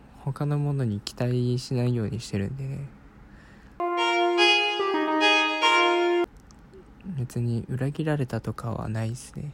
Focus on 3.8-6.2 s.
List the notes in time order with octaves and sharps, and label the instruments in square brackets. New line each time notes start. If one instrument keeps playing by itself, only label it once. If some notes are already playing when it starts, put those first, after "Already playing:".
Already playing: [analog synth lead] F4
[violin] A#4
G#4
[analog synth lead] G4
D#4
D#4
[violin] G#4
[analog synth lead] F4 [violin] A#4